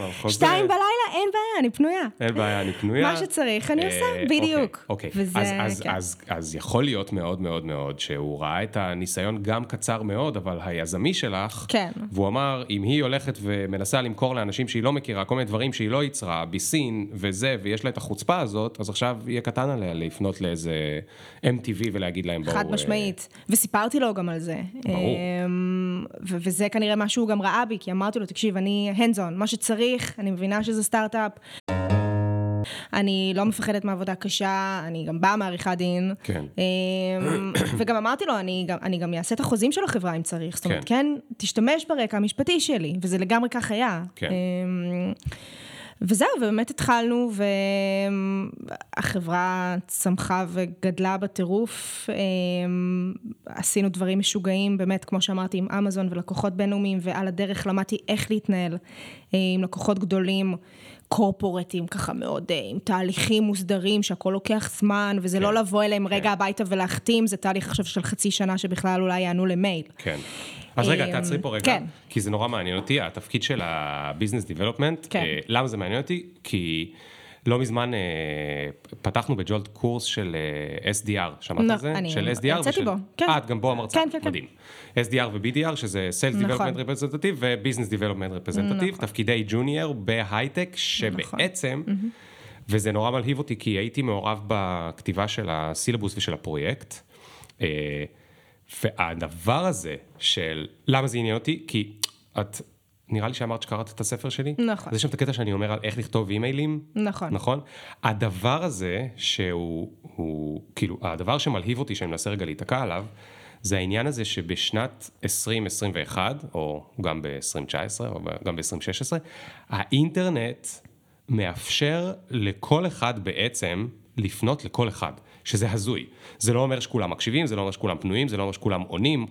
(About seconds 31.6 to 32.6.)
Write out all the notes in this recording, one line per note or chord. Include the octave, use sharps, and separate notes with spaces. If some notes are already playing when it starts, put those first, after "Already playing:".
F#2
G#2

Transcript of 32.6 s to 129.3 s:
אני לא מפחדת מעבודה קשה, אני גם באה מעריכת דין. כן. אמ, וגם אמרתי לו, אני גם, אני גם אעשה את החוזים של החברה אם צריך. זאת אומרת, כן, כן תשתמש ברקע המשפטי שלי, וזה לגמרי כך היה. כן. אמ, וזהו, ובאמת התחלנו, והחברה צמחה וגדלה בטירוף. אמ, עשינו דברים משוגעים, באמת, כמו שאמרתי, עם אמזון ולקוחות בינלאומיים, ועל הדרך למדתי איך להתנהל אה, עם לקוחות גדולים. קורפורטים ככה מאוד, אה, עם תהליכים מוסדרים שהכל לוקח זמן, וזה כן, לא לבוא אליהם כן. רגע הביתה ולהחתים, זה תהליך עכשיו של חצי שנה שבכלל אולי יענו למייל. כן. אז רגע, אמ, תעצרי פה רגע, כן. כי זה נורא מעניין אותי, התפקיד של ה-Business Development, כן. אה, למה זה מעניין אותי? כי לא מזמן אה, פתחנו בג'ולט קורס של אה, SDR, שמעת לא, על זה? אני של SDR ושל... בו, כן. אה, את גם בו המרצה, כן, כן, כן. מדהים. SDR ו-BDR, שזה Sales נכון. Development Representative ו-Business Development Representative, נכון. תפקידי ג'וניור בהייטק, שבעצם, נכון. וזה נורא מלהיב אותי, כי הייתי מעורב בכתיבה של הסילבוס ושל הפרויקט. והדבר הזה של, למה זה עניין אותי? כי את, נראה לי שאמרת שקראת את הספר שלי. נכון. אז יש שם את הקטע שאני אומר על איך לכתוב אימיילים. נכון. נכון? הדבר הזה שהוא, הוא, כאילו, הדבר שמלהיב אותי, שאני מנסה רגע להיתקע עליו, זה העניין הזה שבשנת 2021, או גם ב-2019, או גם ב-2016, האינטרנט מאפשר לכל אחד בעצם לפנות לכל אחד. שזה הזוי. זה לא אומר שכולם מקשיבים, זה לא אומר שכולם פנויים, זה לא אומר שכולם עונים,